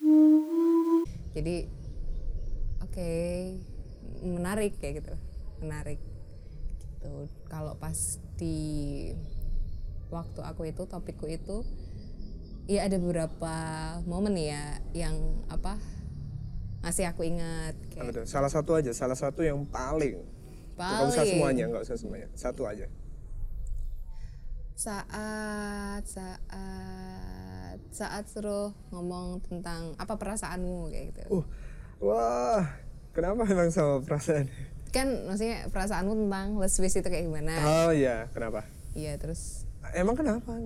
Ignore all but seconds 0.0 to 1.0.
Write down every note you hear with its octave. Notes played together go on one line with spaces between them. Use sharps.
D#4
E4
E4